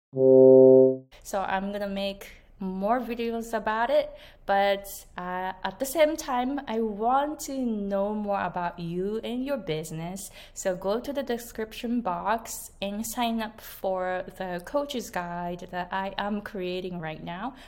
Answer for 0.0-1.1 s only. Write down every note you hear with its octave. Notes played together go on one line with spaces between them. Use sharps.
C3